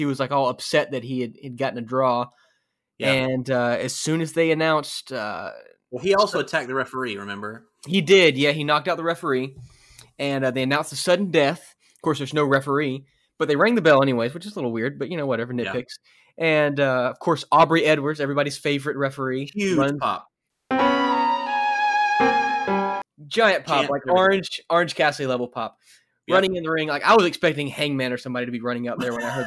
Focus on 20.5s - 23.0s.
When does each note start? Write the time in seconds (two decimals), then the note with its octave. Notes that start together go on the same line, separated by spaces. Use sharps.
20.71 C4
20.79 B3 C#4 B5
21.14 A#5
21.50 G#5
22.20 A#3 C4
22.67 G3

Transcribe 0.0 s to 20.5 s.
was like all upset that he had, had gotten a draw. yeah. And uh, as soon as they announced, uh, well, he also attacked the referee. Remember? he did. Yeah, he knocked out the referee, and uh, they announced the sudden death. Of course, there's no referee, but they rang the bell anyways, which is a little weird. But you know, whatever Yeah. nitpicks. And uh, of course, Aubrey Edwards, everybody's favorite referee, Huge runs- pop.